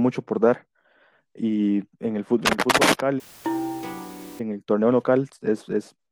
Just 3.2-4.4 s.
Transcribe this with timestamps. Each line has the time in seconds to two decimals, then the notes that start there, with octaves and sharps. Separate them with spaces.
3.45 C3 E4
3.83 F#3 B3 D4